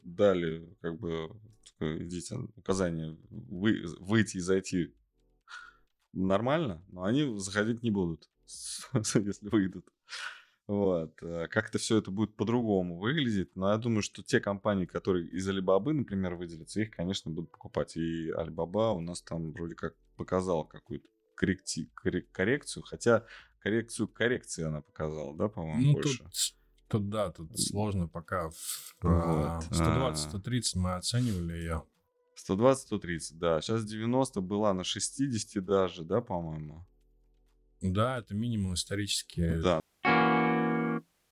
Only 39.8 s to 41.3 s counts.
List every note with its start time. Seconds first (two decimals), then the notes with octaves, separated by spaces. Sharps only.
40.05 E3 A#3 C#4 F#4